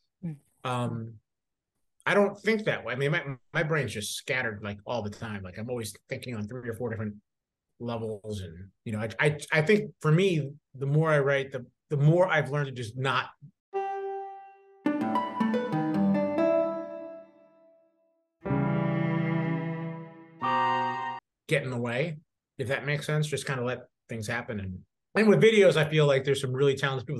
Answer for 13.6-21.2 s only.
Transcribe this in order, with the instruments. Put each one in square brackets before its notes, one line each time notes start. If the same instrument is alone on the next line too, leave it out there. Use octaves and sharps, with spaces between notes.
[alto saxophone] G4
[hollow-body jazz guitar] D4
A2
B5
A3
B4
D#3
G2
D4
E4
[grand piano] C#3 G3 [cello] E3
[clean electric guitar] B2 G4 [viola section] F#4 C5 [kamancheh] A#5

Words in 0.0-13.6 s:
Hmm. um i don't think that way. I mean my, my brain's just scattered like all the time. Like i'm always thinking on three or four different levels and you know I, I i think for me the more i write the the more i've learned to just not